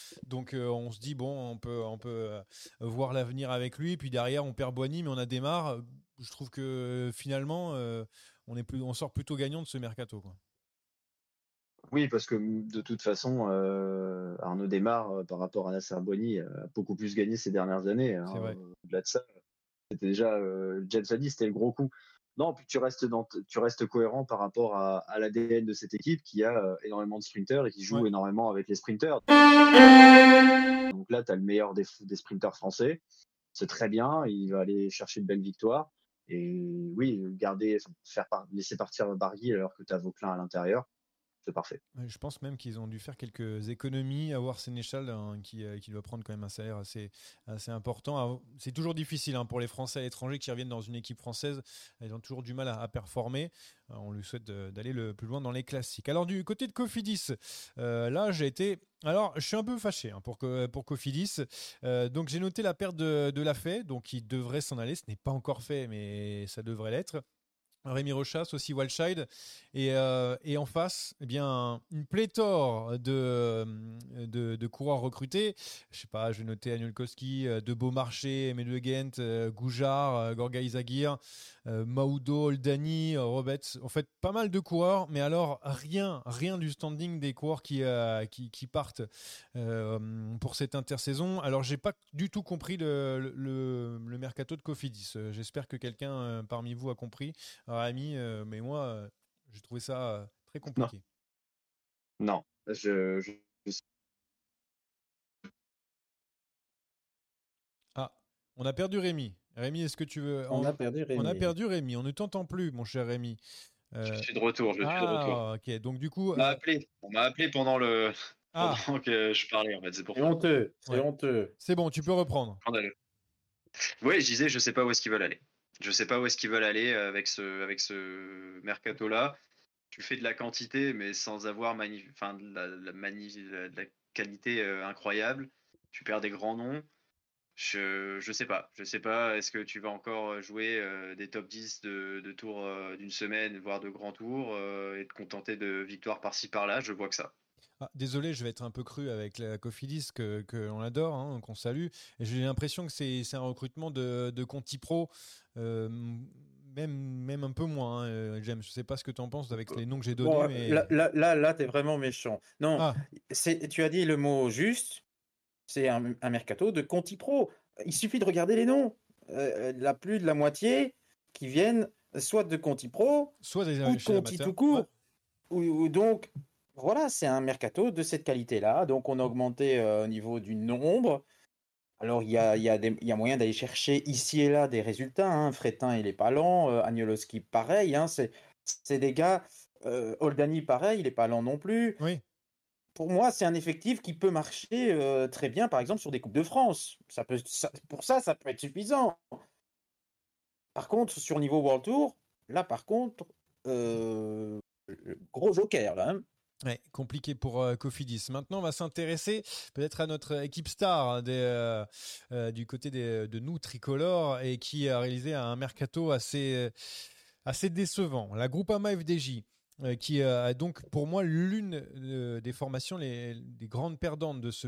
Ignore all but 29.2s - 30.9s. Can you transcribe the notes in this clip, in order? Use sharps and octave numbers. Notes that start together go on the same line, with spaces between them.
D4
C4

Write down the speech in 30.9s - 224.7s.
Donc là, tu as le meilleur des, des sprinters français. C'est très bien. Il va aller chercher de belles victoires. Et oui, garder, faire laisser partir Barguil alors que tu as Vauclin à l'intérieur, c'est parfait. Je pense même qu'ils ont dû faire quelques économies, avoir Sénéchal hein, qui, euh, qui, doit prendre quand même un salaire assez, assez important. C'est toujours difficile hein, pour les Français à l'étranger qui reviennent dans une équipe française. Ils ont toujours du mal à, performer. Euh, on lui souhaite d'aller le plus loin dans les classiques. Alors du côté de Cofidis, euh, là j'ai été alors, je suis un peu fâché hein, pour, pour Cofidis. donc, j'ai noté la perte de, la fait, donc il devrait s'en aller. Ce n'est pas encore fait, mais ça devrait l'être. Rémi Rochas, aussi Wildchild. Et, euh, et, en face, eh bien, une pléthore de, de, coureurs recrutés. Je sais pas, je vais noter Anulkowski, euh, De Beaumarchais, Emile Gent, euh, Goujard, Gorga Izagir, Maudo, Oldani, Roberts. En fait, pas mal de coureurs, mais alors rien, rien du standing des coureurs qui, qui, qui, partent pour cette intersaison. Alors, j'ai pas du tout compris le, le, le mercato de Cofidis. J'espère que quelqu'un parmi vous a compris. Ami, euh, mais moi, euh, j'ai trouvé ça euh, très compliqué. Non, je, Ah, on a perdu Rémi. Rémi, est-ce que tu veux. On, a perdu Rémi. On a perdu Rémi. On ne t'entend plus, mon cher Rémi. Je suis de retour. Je suis de retour. Ah, ok. Donc, du coup. On m'a appelé. On m'a appelé pendant le. Ah. Pendant que je parlais, en fait. C'est pour C'est honteux. C'est honteux. C'est bon, tu peux reprendre. Oui, je disais, je sais pas où est-ce qu'ils veulent aller. Je sais pas où est-ce qu'ils veulent aller euh, avec ce, mercato-là. Tu fais de la quantité, mais sans avoir de, la, qualité euh, incroyable. Tu perds des grands noms. Je, je sais pas. Je sais pas. Est-ce que tu vas encore jouer euh, des top 10 de, de tours d'une semaine, voire de grands tours, et te contenter de victoires par-ci par-là? Je vois que ça. Ah, désolé, je vais être un peu cru avec la Cofidis que, que adore, hein, qu'on salue. J'ai l'impression que c'est un recrutement de, de Conti Pro, euh, même, même un peu moins, hein, euh, James. Je sais pas ce que tu en penses avec les noms que j'ai donnés. mais... Là, là, là, tu es vraiment méchant. Non, ah. tu as dit le mot juste. C'est un, mercato de Conti Pro. Il suffit de regarder les noms. Euh, la plus de la moitié qui viennent soit de Conti Pro, soit des ou de Conti tout court. ou, donc, voilà, c'est un mercato de cette qualité-là. Donc, on a augmenté euh, au niveau du nombre. Alors, il y a, y, a y a, moyen d'aller chercher ici et là des résultats. Hein. Frétin, il est pas lent. Euh, Agnoloski, pareil. Hein. C'est des gars. Euh, Oldani, pareil, il est pas lent non plus. Oui. Pour moi, c'est un effectif qui peut marcher très bien, par exemple, sur des Coupes de France. Ça peut, pour ça, ça peut être suffisant. Par contre, sur niveau World Tour, là, par contre, gros joker, là. Hein. Compliqué pour euh, Cofidis. Maintenant, on va s'intéresser peut-être à notre équipe star hein, euh, euh, du côté de nous tricolores et qui a réalisé un mercato assez, assez décevant. La Groupama FDJ euh, qui a donc pour moi l'une euh, des formations les, grandes perdantes de ce